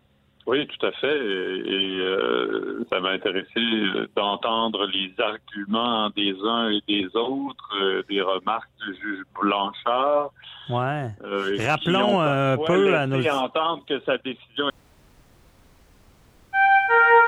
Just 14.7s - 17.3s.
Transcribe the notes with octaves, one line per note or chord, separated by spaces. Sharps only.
G5
A#4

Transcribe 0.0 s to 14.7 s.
Oui, tout à fait. Et, euh, ça m'a intéressé d'entendre les arguments des uns et des autres, euh, des remarques du juge Blanchard. Ouais. Euh, Rappelons un peu à nos. entendre que sa décision